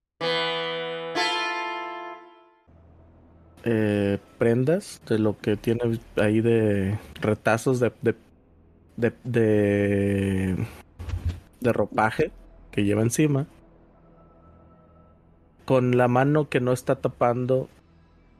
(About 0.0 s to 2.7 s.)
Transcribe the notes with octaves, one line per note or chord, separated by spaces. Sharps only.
E3 B3
E4 F4 A4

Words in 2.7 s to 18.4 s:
eh, prendas, de lo que tiene ahí de retazos de, de, de, de, de ropaje que lleva encima, con la mano que no está tapando